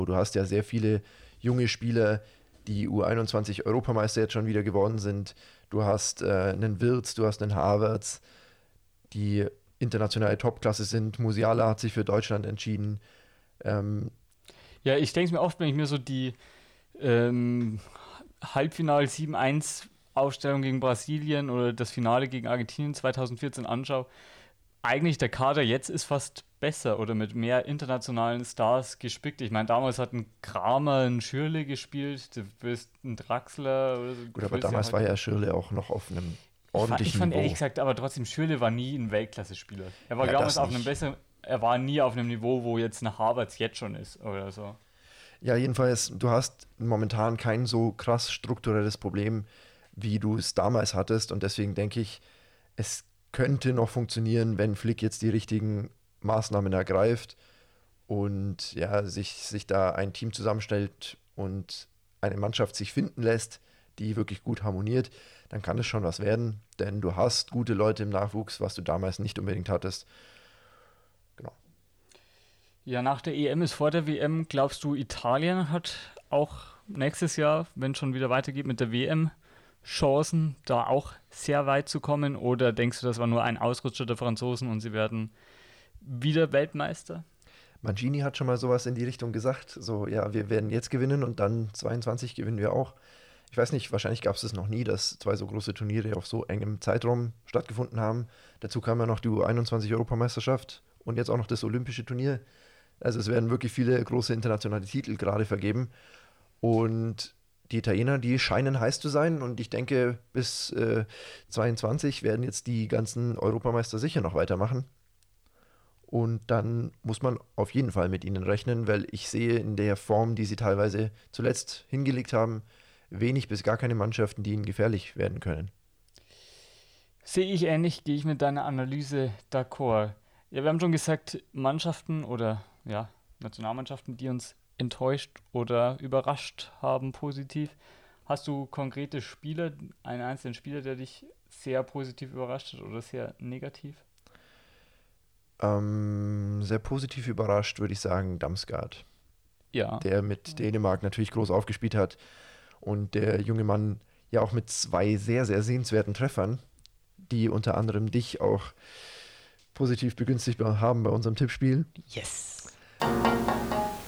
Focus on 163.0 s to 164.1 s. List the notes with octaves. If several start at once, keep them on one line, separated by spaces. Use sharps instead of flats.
C2 A#2 F#3 A3 A#3
A#3
G#3
G#3